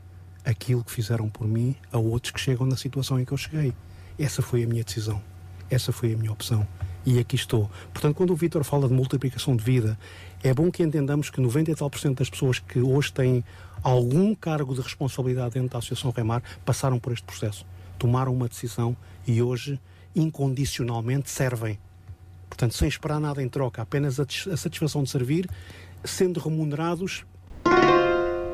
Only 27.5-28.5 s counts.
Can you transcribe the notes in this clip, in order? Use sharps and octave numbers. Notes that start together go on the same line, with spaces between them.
F4
F#4
D#5
F4
C5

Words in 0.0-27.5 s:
aquilo que fizeram por mim a outros que chegam na situação em que eu cheguei. Essa foi a minha decisão. Essa foi a minha opção. E aqui estou. Portanto, quando o Vítor fala de multiplicação de vida, é bom que entendamos que 90 e tal por cento das pessoas que hoje têm algum cargo de responsabilidade dentro da Associação Remar passaram por este processo. Tomaram uma decisão e hoje, incondicionalmente, servem. Portanto, sem esperar nada em troca, apenas a, a satisfação de servir, sendo remunerados